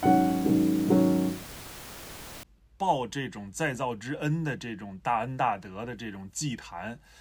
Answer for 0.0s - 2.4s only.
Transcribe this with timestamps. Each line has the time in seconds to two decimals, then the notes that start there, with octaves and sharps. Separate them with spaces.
0.03 G#2 D#3 F#3 C#4 F#5
0.45 G#2 D#3 F#3 C#4
0.87 G#2 D#3 F#3 C#4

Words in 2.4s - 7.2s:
报这种再造之恩的这种大恩大德的这种祭坛，